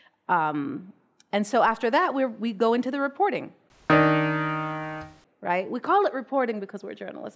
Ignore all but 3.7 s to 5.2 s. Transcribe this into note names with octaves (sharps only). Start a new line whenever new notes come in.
D#3 D4 D#4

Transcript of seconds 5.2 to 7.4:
right? We call it reporting because we're journalists.